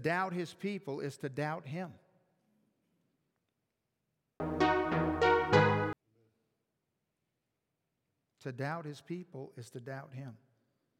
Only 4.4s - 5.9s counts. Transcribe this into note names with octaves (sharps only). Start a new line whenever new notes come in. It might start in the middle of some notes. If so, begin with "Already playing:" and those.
Already playing: E2 D#3
D#4 F#4
E2 D#3
F#4 A#4
G#2 D#3 G#4 B4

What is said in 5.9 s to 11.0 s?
To doubt his people is to doubt him.